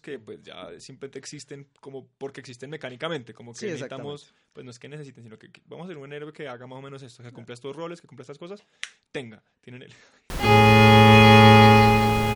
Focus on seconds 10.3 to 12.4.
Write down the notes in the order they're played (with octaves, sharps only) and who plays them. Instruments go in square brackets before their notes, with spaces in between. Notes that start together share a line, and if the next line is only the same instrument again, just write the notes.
[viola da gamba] A2 G#4